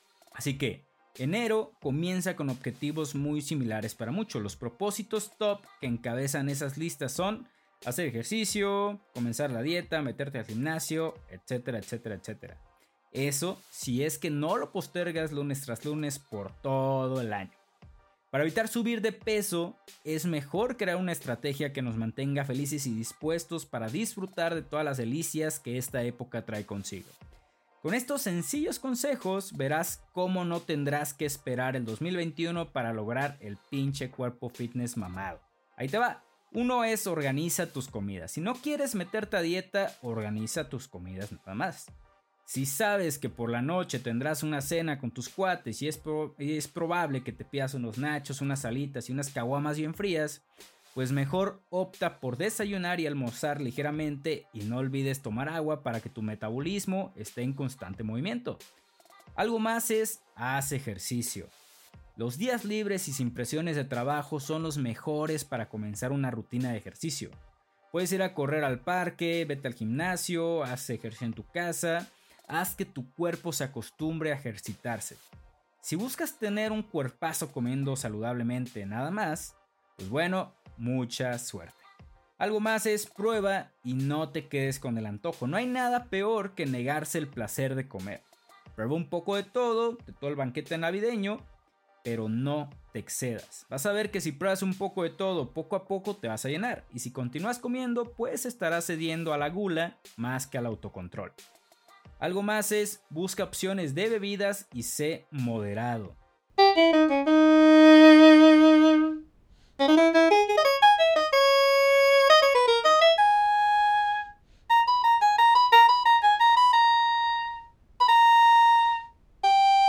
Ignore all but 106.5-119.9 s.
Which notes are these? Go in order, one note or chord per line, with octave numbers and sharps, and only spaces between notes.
G4
E4
D#4
C#4
D#4
C#4
D#4
E4
E4
G#4
G#4
D#5
C#5
G#5
E5
D#5
C#5
D#5
C#5
B4
A#4
D#5
E5
G#5
A#5
B5
A#5
G#5
A#5
B5
A#5
B5
A#5
G#5
A#5
B5
A#5
B5
A#5
G5